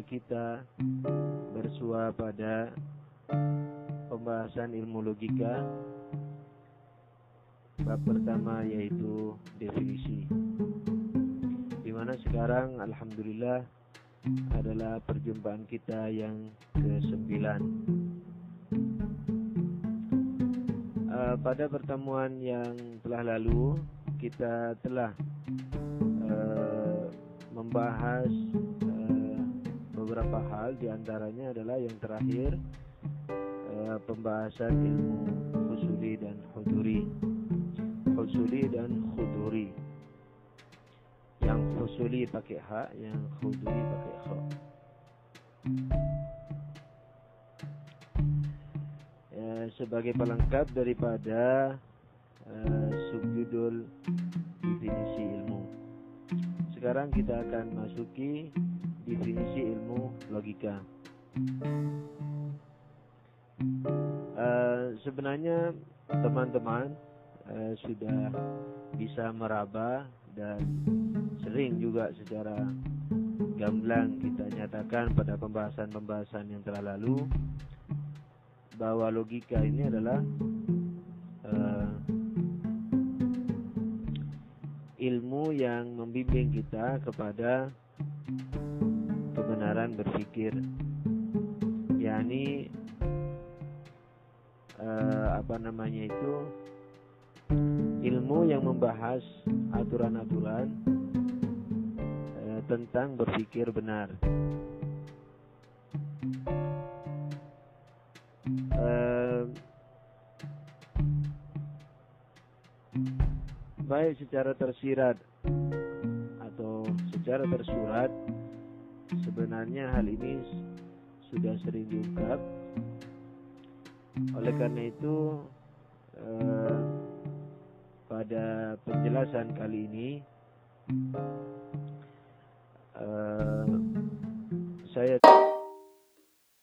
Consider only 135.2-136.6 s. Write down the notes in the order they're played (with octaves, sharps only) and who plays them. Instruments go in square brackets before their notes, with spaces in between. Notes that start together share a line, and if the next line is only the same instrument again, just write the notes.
[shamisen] D#4 G4